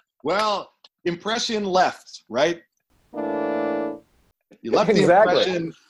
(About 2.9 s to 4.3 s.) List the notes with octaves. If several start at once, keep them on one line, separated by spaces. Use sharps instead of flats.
A2 E3 A3 A#3 D4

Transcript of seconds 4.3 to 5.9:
You left exactly. the impression.